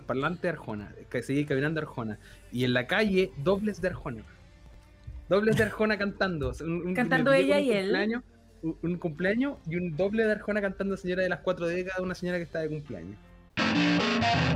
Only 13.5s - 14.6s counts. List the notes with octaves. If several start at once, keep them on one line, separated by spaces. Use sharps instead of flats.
A3 C4 D#4 E4
F3 D4
A#3 G#4 A4
G#2 F5 A#5
E2 C3 D#3